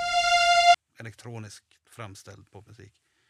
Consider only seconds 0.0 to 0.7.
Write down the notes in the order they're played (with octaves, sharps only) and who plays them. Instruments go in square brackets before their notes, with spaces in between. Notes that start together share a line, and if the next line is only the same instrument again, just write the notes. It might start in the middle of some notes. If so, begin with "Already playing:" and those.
Already playing: [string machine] F5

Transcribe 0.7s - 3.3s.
Elektroniskt framställd popmusik.